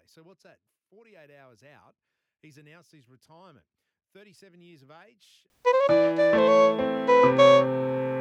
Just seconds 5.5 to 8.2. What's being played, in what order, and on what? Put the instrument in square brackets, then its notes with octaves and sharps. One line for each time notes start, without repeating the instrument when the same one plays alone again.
[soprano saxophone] B4
C5
C#5
[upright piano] E3 [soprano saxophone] D5
[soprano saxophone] D5
[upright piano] A3
[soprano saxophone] C5
C#5
[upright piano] C4
[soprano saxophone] B4
[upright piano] C3
[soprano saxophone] C#5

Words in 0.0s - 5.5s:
So what's that? 48 hours out. He's announced his retirement. 37 years of age.